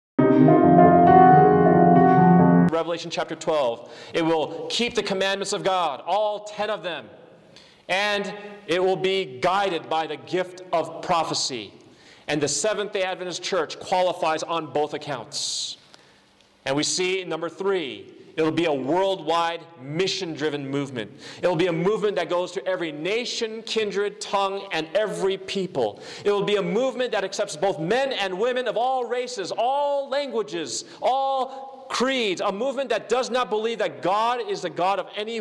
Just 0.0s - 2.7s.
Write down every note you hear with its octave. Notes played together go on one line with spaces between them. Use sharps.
C3 D#4
D#3
F4
F2
F4
F2
C3 F#4
D#3
G#4
F2
F4
F2
C3 F#4
F3
F2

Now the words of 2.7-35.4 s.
Revelation chapter 12. It will keep the commandments of God, all 10 of them, and it will be guided by the gift of prophecy. And the Seventh day Adventist church qualifies on both accounts. And we see, number three, it'll be a worldwide mission driven movement. It'll be a movement that goes to every nation, kindred, tongue, and every people. It will be a movement that accepts both men and women of all races, all languages, all creeds. A movement that does not believe that God is the God of any